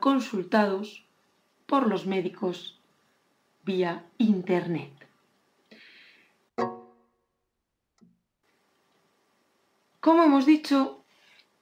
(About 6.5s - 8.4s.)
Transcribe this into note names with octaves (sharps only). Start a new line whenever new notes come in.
A#2 F#4 C5 C#5 A#5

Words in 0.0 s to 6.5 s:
consultados por los médicos vía Internet.